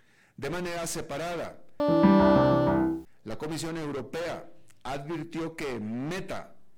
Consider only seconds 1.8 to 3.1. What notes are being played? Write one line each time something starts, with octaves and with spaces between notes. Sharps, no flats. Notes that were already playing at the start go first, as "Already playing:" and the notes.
Already playing: D4
E3
G3
C2
C3
E3
C2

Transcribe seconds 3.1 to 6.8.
la Comisión Europea advirtió que Meta